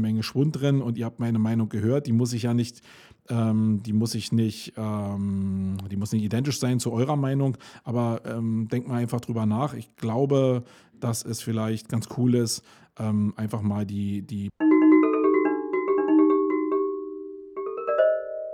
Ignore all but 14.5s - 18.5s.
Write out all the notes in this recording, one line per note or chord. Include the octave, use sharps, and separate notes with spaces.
D#4
F#4
D#4
F#4
A4
A4
G4
F#4
D4
F#4
G4
D4
D#4
G4
G4
F#4
G4
G4
A4
A#4
A#4 D5
C5 D#5